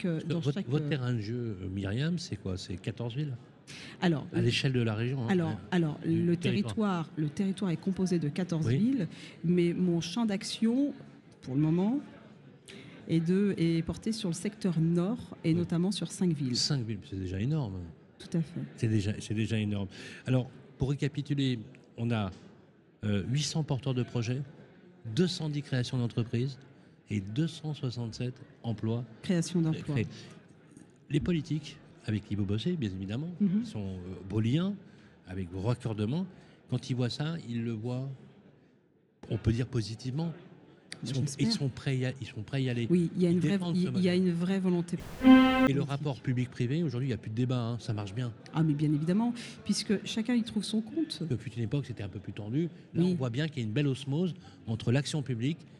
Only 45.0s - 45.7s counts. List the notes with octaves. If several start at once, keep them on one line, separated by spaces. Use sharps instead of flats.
C4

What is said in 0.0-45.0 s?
Euh, dans votre, chaque, votre terrain de jeu, euh, Myriam, c'est quoi? C'est 14 villes? Alors, à l'échelle de la région. Hein, alors, alors le territoire. le territoire est composé de 14 oui. villes, mais mon champ d'action, pour le moment, est, de, est porté sur le secteur nord et oui. notamment sur 5 villes. 5 villes, c'est déjà énorme. Tout à fait. C'est déjà, c'est déjà énorme. Alors, pour récapituler, on a euh, 800 porteurs de projets, 210 créations d'entreprises, et 267 emplois. Création d'emplois. Les politiques, avec qui vous bossez, bien évidemment, mm -hmm. sont euh, beaux liens, avec vos raccordements. Quand ils voient ça, ils le voient, on peut dire positivement. Ils sont, ils sont, prêts à, ils sont prêts à y aller. Oui, il y a, une vraie, il y a une vraie volonté politique.